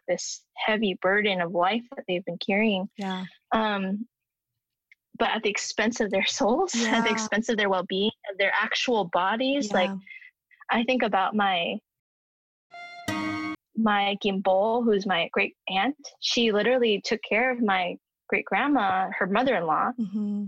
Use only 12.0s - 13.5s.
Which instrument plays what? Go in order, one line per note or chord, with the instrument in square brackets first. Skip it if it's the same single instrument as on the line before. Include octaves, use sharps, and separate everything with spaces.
[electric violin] F5
[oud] D#4 [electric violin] F5 C#6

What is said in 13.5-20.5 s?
my Gimbal, who's my great aunt. She literally took care of my great grandma, her mother-in-law, mm-hmm.